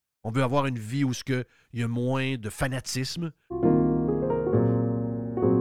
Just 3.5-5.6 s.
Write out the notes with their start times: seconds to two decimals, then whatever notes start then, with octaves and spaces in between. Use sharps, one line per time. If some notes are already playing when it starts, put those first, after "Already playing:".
Already playing: C2 F4 F#4
3.63 C2 C3 D#3 A#3 F4
4.08 G#4
4.22 C5
4.30 A#4
4.46 F#4
4.53 A#2 F#3 C4 G#4
5.37 F#4
5.42 A#2 F#3 C4 G#4